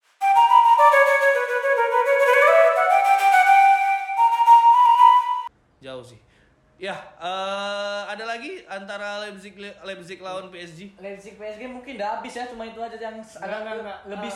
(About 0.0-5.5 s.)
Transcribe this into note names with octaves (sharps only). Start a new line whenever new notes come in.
G5
A#5
B5
A#5
D5
C#5
C#5
C#5
B4
B4
C#5
A#4
B4
C#5
C#5
B4
C#5
D5
E5
F#5
G5
G5
G5
F#5
G5
A#5
A#5
A#5
B5
A#5
B5